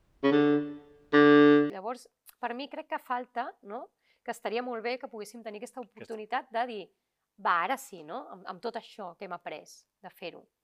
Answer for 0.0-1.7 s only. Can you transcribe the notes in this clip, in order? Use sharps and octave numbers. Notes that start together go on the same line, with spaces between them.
C#3
D3
D3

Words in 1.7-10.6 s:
Llavors, per mi crec que falta, no? que estaria molt bé que poguéssim tenir aquesta oportunitat de dir, va, ara sí, no? amb, amb tot això que hem après de fer-ho.